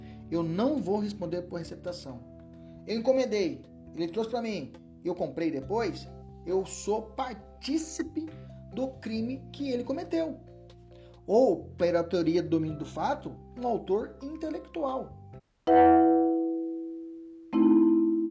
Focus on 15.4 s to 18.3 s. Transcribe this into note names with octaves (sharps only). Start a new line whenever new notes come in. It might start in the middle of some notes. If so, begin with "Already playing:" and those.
E4 B4 E5 F#5
A3 C4 D#4 E4